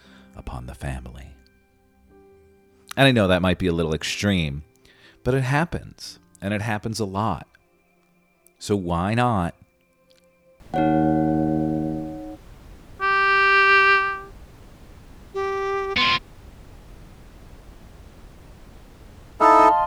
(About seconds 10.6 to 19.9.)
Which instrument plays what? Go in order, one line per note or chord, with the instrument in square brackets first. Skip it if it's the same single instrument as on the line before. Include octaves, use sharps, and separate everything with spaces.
[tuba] D#2 [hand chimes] D#4 C#5 F#5
[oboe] G4
[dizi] G4
[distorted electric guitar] B3 F4 [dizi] C6
[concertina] D#4 E4 A4 [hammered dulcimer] F5 A5
[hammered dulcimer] D#5 C6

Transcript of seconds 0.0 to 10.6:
upon the family. And I know that might be a little extreme, but it happens, and it happens a lot. So why not